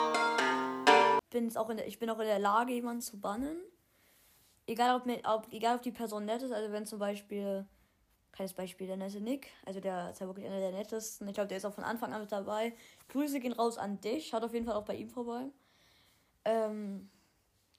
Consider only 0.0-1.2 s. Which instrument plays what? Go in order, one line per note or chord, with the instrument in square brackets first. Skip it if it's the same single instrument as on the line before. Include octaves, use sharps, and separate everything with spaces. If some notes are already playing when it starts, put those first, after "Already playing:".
Already playing: [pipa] D#3 A#3
F5
C3 F3
D3 G3 A#3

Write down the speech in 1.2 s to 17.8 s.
bin auch in der, ich bin auch in der Lage, jemanden zu bannen. Egal ob, ob, egal ob die Person nett ist, also wenn zum Beispiel, kleines Beispiel, der nette Nick, also der ist ja wirklich einer der nettesten. Ich glaube, der ist auch von Anfang an mit dabei. Grüße gehen raus an dich. Schaut auf jeden Fall auch bei ihm vorbei. Ähm,